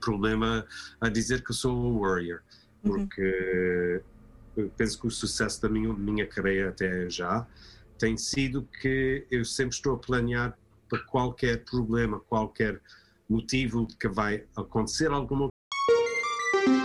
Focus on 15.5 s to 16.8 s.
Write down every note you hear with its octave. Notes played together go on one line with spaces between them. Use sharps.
C#6
A#4
C7
D6
B6
G4
C4